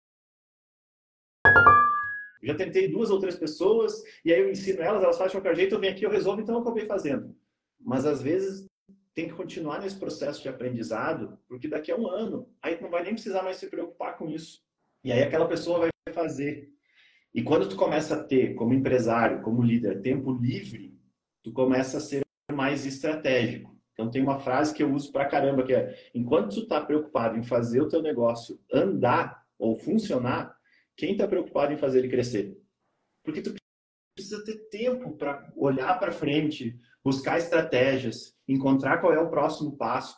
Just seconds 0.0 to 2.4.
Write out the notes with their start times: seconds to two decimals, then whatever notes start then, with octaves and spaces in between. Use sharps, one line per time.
1.45 G#6
1.56 F6
1.66 D6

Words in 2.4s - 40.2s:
Já tentei duas ou três pessoas e aí eu ensino elas, elas fazem de qualquer jeito, eu venho aqui, eu resolvo, então eu acabei fazendo. Mas às vezes tem que continuar nesse processo de aprendizado, porque daqui a um ano, aí não vai nem precisar mais se preocupar com isso. E aí aquela pessoa vai fazer. E quando tu começa a ter, como empresário, como líder, tempo livre, tu começa a ser mais estratégico. Então tem uma frase que eu uso pra caramba, que é, enquanto tu está preocupado em fazer o teu negócio andar ou funcionar, quem está preocupado em fazer ele crescer? Porque tu precisa ter tempo para olhar para frente, buscar estratégias, encontrar qual é o próximo passo,